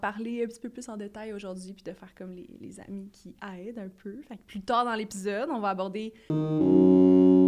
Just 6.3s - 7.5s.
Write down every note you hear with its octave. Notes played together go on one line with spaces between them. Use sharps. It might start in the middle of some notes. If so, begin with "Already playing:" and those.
Already playing: D#3
F#2